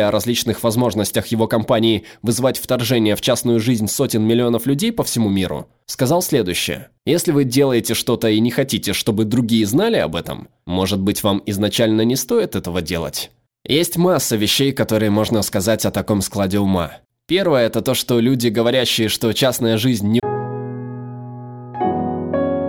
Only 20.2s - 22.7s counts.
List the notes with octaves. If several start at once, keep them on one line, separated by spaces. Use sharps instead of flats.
B2 G#3 B3 G#4 G#5
G#5
F#2 E3 G#3 B3 F#4 F#5
C#4 C#5